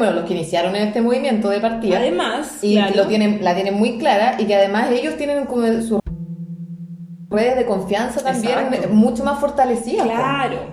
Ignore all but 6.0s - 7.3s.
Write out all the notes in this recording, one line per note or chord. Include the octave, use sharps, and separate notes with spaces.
E3 F3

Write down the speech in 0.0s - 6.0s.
bueno, los que iniciaron en este movimiento de partida. Además, y lo tienen, la tienen muy clara y que además ellos tienen como sus